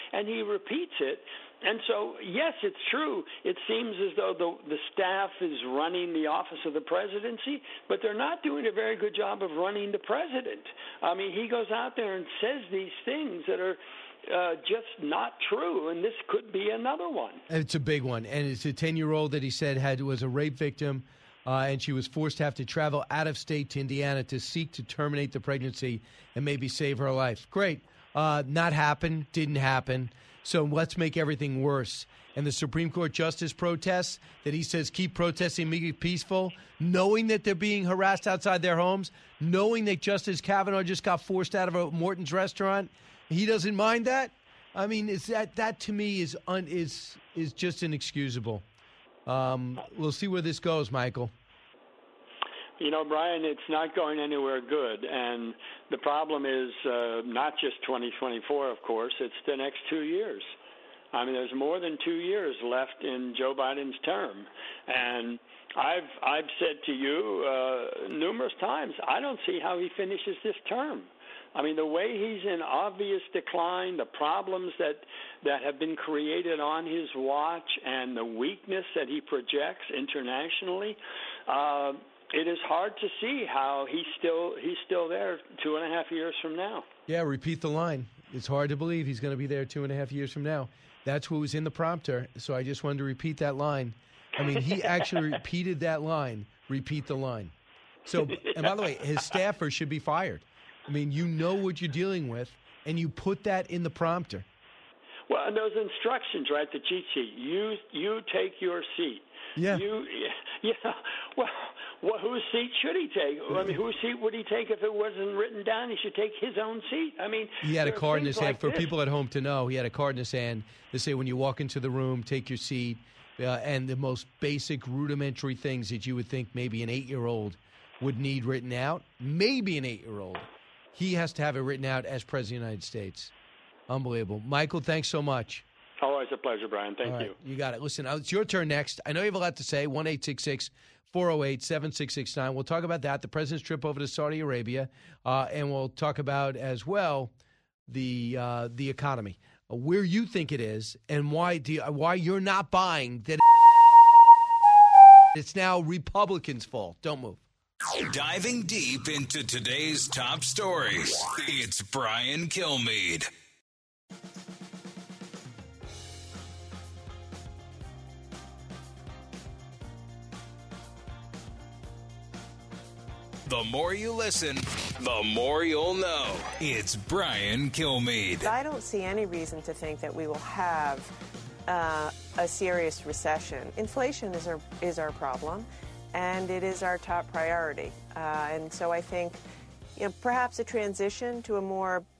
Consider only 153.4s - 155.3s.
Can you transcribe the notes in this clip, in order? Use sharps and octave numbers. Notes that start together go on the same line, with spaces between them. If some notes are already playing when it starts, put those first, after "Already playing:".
Already playing: A#5
G#5
G5